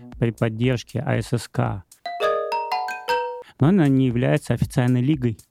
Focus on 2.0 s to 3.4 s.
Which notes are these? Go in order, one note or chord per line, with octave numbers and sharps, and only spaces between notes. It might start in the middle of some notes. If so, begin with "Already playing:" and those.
F5
G#4 A#4 D5 D#5 D#6 G#6
A#5
F#5 A5 B5
G6 D#7
B4 A#5 G6 E7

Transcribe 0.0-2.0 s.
при поддержке АССК,